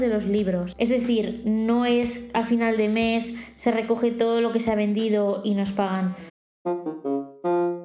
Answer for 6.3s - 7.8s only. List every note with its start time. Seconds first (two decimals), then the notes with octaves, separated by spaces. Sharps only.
6.66 F3
6.86 D#3
7.05 C#3
7.44 F3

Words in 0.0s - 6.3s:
de los libros. Es decir, no es a final de mes, se recoge todo lo que se ha vendido y nos pagan.